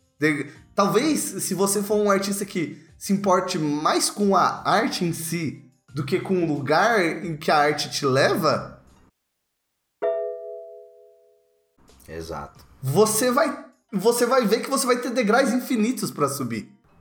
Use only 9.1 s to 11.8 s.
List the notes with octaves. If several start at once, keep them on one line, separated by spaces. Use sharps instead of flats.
G#4 B4 E5